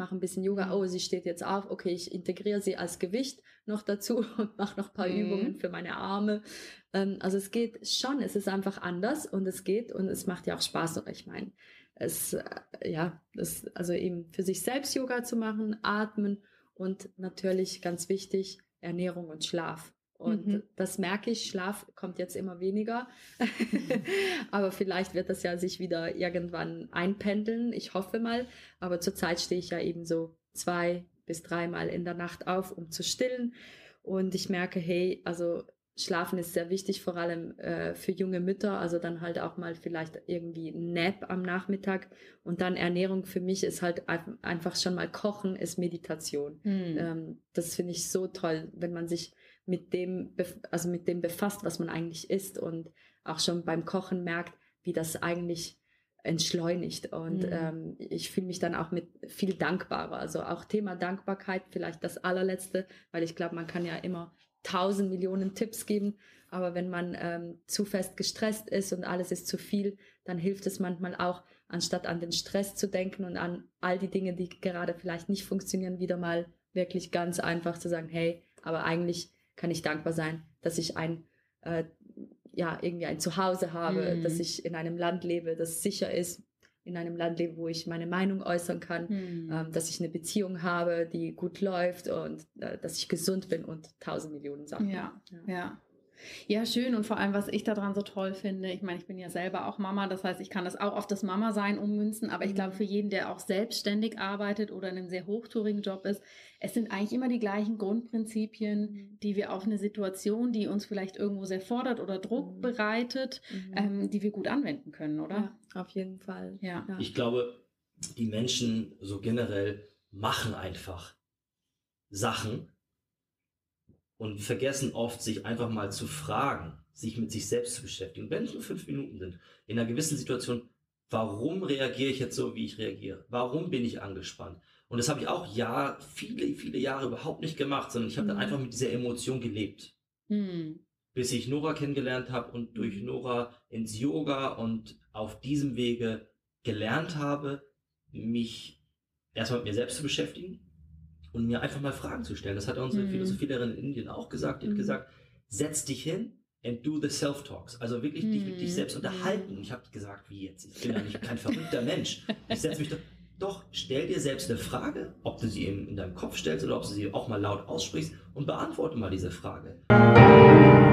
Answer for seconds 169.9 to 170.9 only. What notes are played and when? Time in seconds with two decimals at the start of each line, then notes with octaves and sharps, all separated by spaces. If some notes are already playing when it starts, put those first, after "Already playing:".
Already playing: A#2 G#3
170.15 D2 C3 G3 A#4
170.49 G2 D#3 G#3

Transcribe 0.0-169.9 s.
mache ein bisschen Yoga. Mhm. Oh, sie steht jetzt auf. Okay, ich integriere sie als Gewicht noch dazu und mache noch paar mhm. Übungen für meine Arme. Ähm, also es geht schon. Es ist einfach anders und es geht und es macht ja auch Spaß. Und ich meine, es, äh, ja, das, also eben für sich selbst Yoga zu machen, atmen und natürlich ganz wichtig, Ernährung und Schlaf. Und mhm. das merke ich, Schlaf kommt jetzt immer weniger. aber vielleicht wird das ja sich wieder irgendwann einpendeln. Ich hoffe mal. Aber zurzeit stehe ich ja eben so zwei bis dreimal in der Nacht auf, um zu stillen. Und ich merke, hey, also Schlafen ist sehr wichtig, vor allem äh, für junge Mütter. Also dann halt auch mal vielleicht irgendwie Nap am Nachmittag. Und dann Ernährung für mich ist halt einfach schon mal Kochen, ist Meditation. Mhm. Ähm, das finde ich so toll, wenn man sich mit dem, also mit dem befasst, was man eigentlich isst und auch schon beim Kochen merkt, wie das eigentlich entschleunigt und mhm. ähm, ich fühle mich dann auch mit viel dankbarer. Also auch Thema Dankbarkeit vielleicht das allerletzte, weil ich glaube, man kann ja immer tausend Millionen Tipps geben, aber wenn man ähm, zu fest gestresst ist und alles ist zu viel, dann hilft es manchmal auch, anstatt an den Stress zu denken und an all die Dinge, die gerade vielleicht nicht funktionieren, wieder mal wirklich ganz einfach zu sagen, hey, aber eigentlich kann ich dankbar sein, dass ich ein äh, ja irgendwie ein Zuhause habe, mhm. dass ich in einem Land lebe, das sicher ist, in einem Land lebe, wo ich meine Meinung äußern kann, mhm. ähm, dass ich eine Beziehung habe, die gut läuft und äh, dass ich gesund bin und tausend Millionen Sachen. Ja, ja. ja. Ja, schön. Und vor allem, was ich daran so toll finde, ich meine, ich bin ja selber auch Mama, das heißt, ich kann das auch auf das Mama-Sein ummünzen, aber ich glaube, für mhm. jeden, der auch selbstständig arbeitet oder in einem sehr hochtourigen Job ist, es sind eigentlich immer die gleichen Grundprinzipien, mhm. die wir auf eine Situation, die uns vielleicht irgendwo sehr fordert oder Druck mhm. bereitet, mhm. ähm, die wir gut anwenden können, oder? Ja, auf jeden Fall. Ja. ja. Ich glaube, die Menschen so generell machen einfach Sachen, und vergessen oft, sich einfach mal zu fragen, sich mit sich selbst zu beschäftigen, wenn es nur fünf Minuten sind, in einer gewissen Situation, warum reagiere ich jetzt so, wie ich reagiere? Warum bin ich angespannt? Und das habe ich auch ja viele, viele Jahre überhaupt nicht gemacht, sondern ich habe mhm. dann einfach mit dieser Emotion gelebt. Mhm. Bis ich Nora kennengelernt habe und durch mhm. Nora ins Yoga und auf diesem Wege gelernt habe, mich erstmal mit mir selbst zu beschäftigen, und mir einfach mal Fragen zu stellen. Das hat unsere mhm. Philosophielehrerin in Indien auch gesagt. Die hat mhm. gesagt, setz dich hin and do the self-talks. Also wirklich mhm. dich mit dich selbst unterhalten. Und ich habe gesagt, wie jetzt? Ich bin ja nicht kein verrückter Mensch. Ich setze mich doch, doch, stell dir selbst eine Frage, ob du sie in, in deinem Kopf stellst oder ob du sie auch mal laut aussprichst und beantworte mal diese Frage.